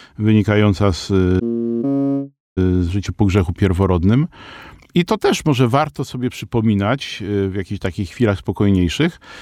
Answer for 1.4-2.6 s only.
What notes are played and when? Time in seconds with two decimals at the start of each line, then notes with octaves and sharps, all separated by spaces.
1.41 A#2
1.83 C#3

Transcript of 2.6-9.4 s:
z życia po grzechu pierworodnym. I to też może warto sobie przypominać e, w jakichś takich chwilach spokojniejszych,